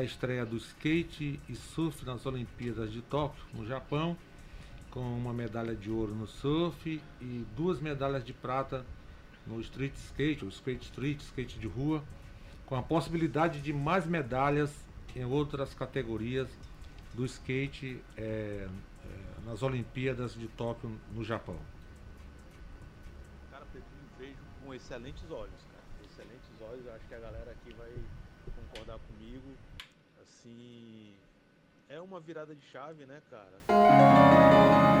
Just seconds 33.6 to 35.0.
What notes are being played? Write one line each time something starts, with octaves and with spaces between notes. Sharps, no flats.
G#3 F5
C#3 F#5
C#5
F2
D5
E3 D#5
G#3 D5
C#3 D#5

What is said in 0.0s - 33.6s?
estreia do skate e surf nas Olimpíadas de Tóquio, no Japão, com uma medalha de ouro no surf e duas medalhas de prata no street skate, ou skate street, skate de rua, com a possibilidade de mais medalhas em outras categorias do skate é, é, nas Olimpíadas de Tóquio, no Japão. Vejo com excelentes olhos, cara. Excelentes olhos, eu acho que a galera aqui vai concordar comigo. Assim, é uma virada de chave, né, cara,